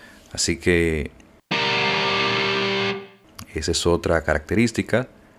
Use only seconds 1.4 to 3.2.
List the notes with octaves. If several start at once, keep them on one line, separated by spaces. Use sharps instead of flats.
G3 A#4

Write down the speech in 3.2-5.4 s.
esa es otra característica,